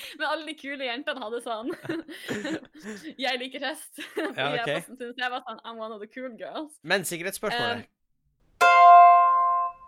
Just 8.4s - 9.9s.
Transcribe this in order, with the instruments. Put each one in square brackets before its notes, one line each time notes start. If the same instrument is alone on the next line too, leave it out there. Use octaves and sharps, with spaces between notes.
[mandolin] C5 F5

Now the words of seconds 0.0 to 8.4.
men alle de kule jentene hadde sånn Jeg liker hest. Ja, okay. jeg, e-posten jeg var sånn I'm one of the cool girls. Men sikkerhetsspørsmålet